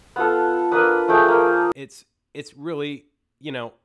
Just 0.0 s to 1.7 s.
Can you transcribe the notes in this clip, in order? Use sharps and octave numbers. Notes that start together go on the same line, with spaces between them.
B3 F4 A4
A#3 D4 B4 D#6
F3 A3 G#4 G5
A#3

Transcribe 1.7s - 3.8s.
it's it's really, you know,